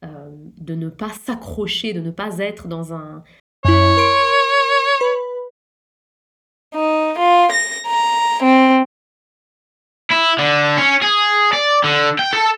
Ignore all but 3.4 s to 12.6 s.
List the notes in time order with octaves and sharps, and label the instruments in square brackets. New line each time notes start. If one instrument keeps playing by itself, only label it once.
[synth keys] F#2 E4 [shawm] C#5
[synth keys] A#4 C6 D7
B4 B5
[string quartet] D#4
F4
A#6
A#5
C4
[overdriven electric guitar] E4
D3
C#4
G#4
D5
D3
G5
A4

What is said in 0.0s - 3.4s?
euh, de ne pas s'accrocher, de ne pas être dans, un,